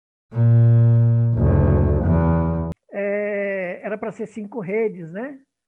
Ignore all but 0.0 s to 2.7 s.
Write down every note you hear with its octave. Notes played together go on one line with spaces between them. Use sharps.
A#2
F#1 D2
E2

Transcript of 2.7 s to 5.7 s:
É, era para ser cinco redes, né?